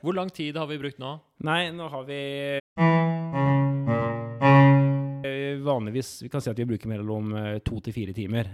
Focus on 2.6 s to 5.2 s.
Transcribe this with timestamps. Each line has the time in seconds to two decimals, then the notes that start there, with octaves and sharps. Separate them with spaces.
2.78 E3
3.33 C#3
3.87 A#2
4.42 C#3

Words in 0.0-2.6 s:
Hvor lang tid har vi brukt nå? Nei, nå har vi